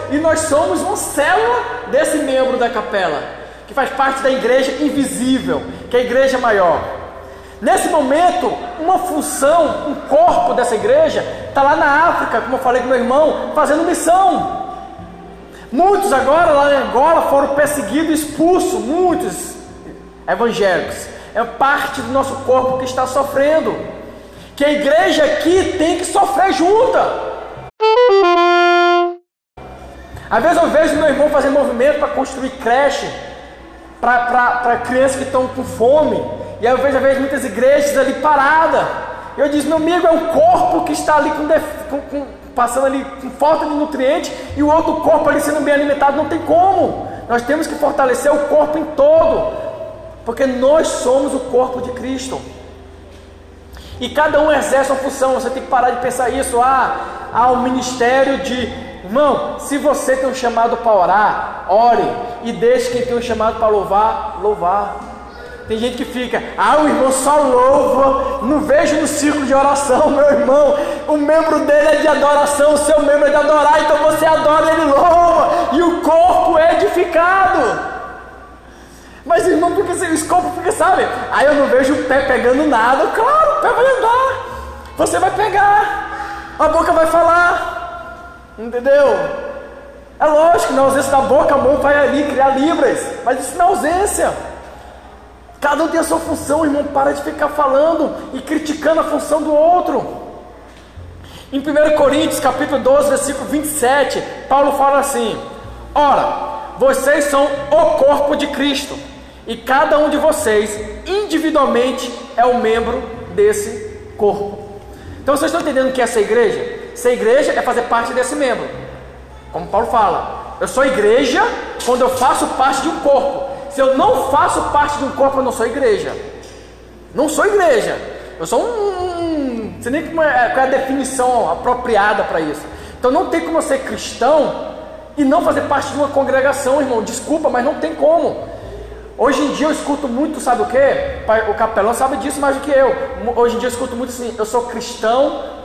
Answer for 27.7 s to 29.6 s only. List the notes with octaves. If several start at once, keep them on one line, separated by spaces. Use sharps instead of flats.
A4
B4
G4
F4
F4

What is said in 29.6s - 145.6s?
Às vezes eu vejo meu irmão fazer movimento para construir creche para crianças que estão com fome. E aí eu vejo, às vezes, muitas igrejas ali paradas. Eu disse, meu amigo, é um corpo que está ali com, com, com, passando ali com falta de nutriente e o outro corpo ali sendo bem alimentado, não tem como. Nós temos que fortalecer o corpo em todo, porque nós somos o corpo de Cristo. E cada um exerce uma função, você tem que parar de pensar isso. Ah, há um ministério de. Irmão, se você tem um chamado para orar, ore. E deixe quem tem um chamado para louvar, louvar. Tem gente que fica, ah, o irmão só louva, não vejo no círculo de oração, meu irmão. O membro dele é de adoração, o seu membro é de adorar, então você adora, ele louva, e o corpo é edificado. Mas irmão, porque esse corpo fica, sabe? Aí eu não vejo o pé pegando nada. Claro, o pé vai andar. Você vai pegar, a boca vai falar, entendeu? É lógico, na ausência da boca, a mão vai ali criar libras, mas isso não é ausência. Cada um tem a sua função, irmão. Para de ficar falando e criticando a função do outro. Em 1 Coríntios, capítulo 12, versículo 27, Paulo fala assim: Ora, vocês são o corpo de Cristo, e cada um de vocês, individualmente, é um membro desse corpo. Então vocês estão entendendo o que é essa igreja? Ser igreja é fazer parte desse membro. Como Paulo fala, eu sou igreja quando eu faço parte de um corpo. Se eu não faço parte de um corpo, eu não sou igreja. Não sou igreja. Eu sou um. Sei nem é, qual é a definição apropriada para isso. Então não tem como eu ser cristão e não fazer parte de uma congregação, irmão. Desculpa, mas não tem como. Hoje em dia eu escuto muito, sabe o que? O capelão sabe disso mais do que eu. Hoje em dia eu escuto muito assim: eu sou cristão,